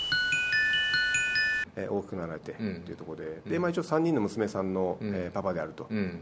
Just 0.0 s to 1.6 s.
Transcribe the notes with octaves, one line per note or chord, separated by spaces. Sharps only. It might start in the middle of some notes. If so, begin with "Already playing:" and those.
Already playing: F#7
F#6
D#7
A6
F#7
F#6
D#7
A6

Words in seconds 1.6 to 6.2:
えー大きくなられてとうん。いうところで,、でまあ、一応3人の娘さんの、うん。えーパパであるとうん。